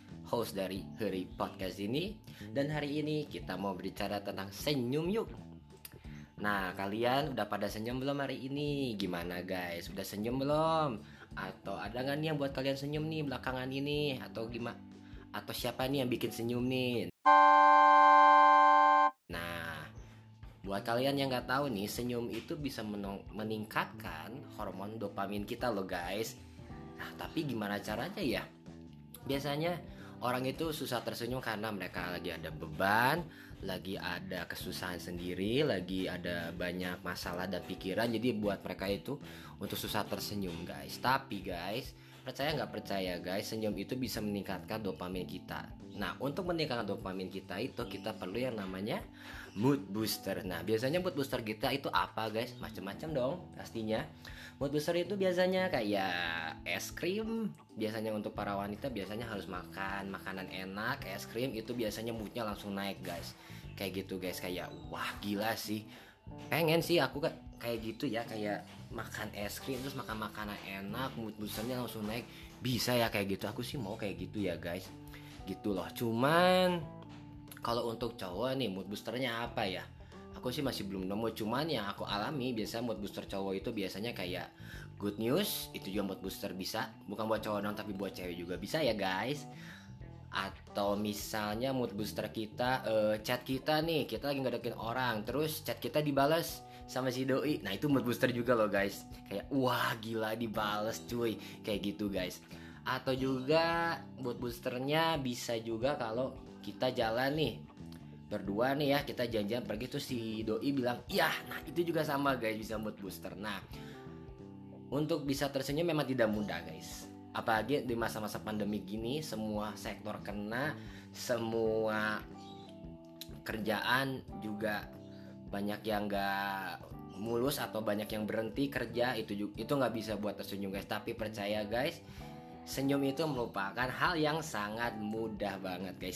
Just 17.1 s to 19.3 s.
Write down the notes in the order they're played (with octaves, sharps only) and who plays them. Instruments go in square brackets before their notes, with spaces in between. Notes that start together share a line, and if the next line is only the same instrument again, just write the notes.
[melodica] D4 G5 C6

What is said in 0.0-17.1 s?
host dari Heri Podcast ini. Dan hari ini kita mau berbicara tentang senyum yuk. Nah, kalian udah pada senyum belum hari ini? Gimana guys? Udah senyum belum? Atau ada nggak nih yang buat kalian senyum nih belakangan ini? Atau gimana? Atau siapa nih yang bikin senyum nih?